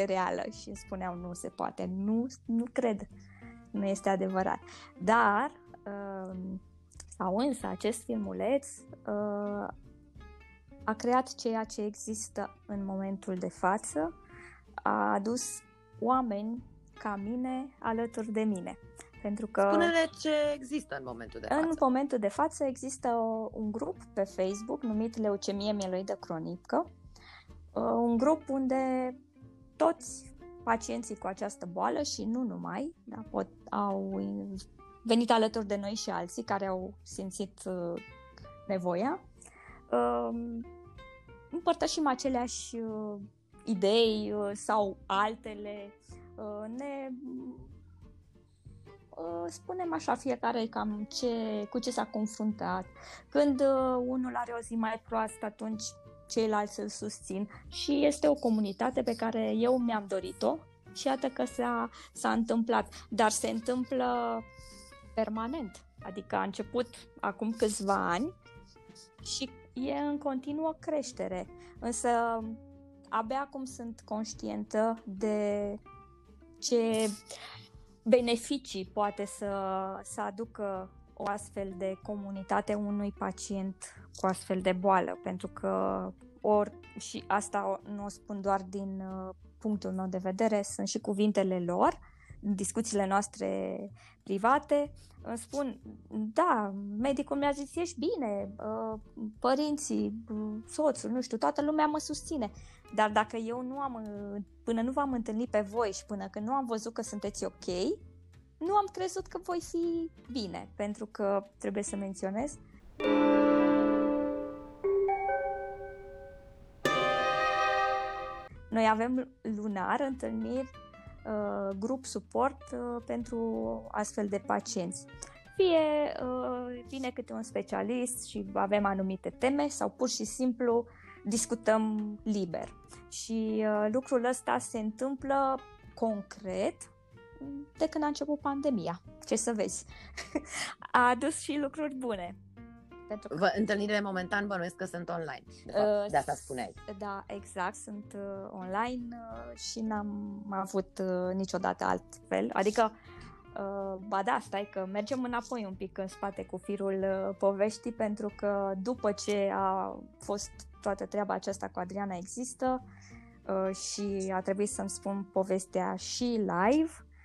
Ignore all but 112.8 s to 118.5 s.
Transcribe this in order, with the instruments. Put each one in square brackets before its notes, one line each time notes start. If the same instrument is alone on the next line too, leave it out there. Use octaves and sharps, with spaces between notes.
[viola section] D3 G#3 E4 [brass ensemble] D4 [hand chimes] G#4 C5
[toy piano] G4
G5
C#5
[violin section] F4 C5 [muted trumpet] G4 [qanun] D5 [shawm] D#5